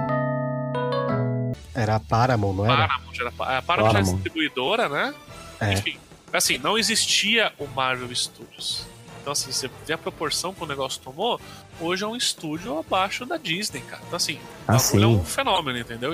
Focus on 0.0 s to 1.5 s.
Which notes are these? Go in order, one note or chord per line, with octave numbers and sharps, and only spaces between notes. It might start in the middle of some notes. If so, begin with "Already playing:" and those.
Already playing: C#3 G#3 B3 E5 A5
D#5
B4
C#5
B2 G#3 B3 E5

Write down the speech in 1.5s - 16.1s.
Era a Paramount, não era? Paramount, era, a Paramount era Paramount. distribuidora, né? É. Enfim, assim, não existia o Marvel Studios. Então, assim, você vê a proporção que o negócio tomou, hoje é um estúdio abaixo da Disney, cara. Então, assim, Ah, é um fenômeno, entendeu?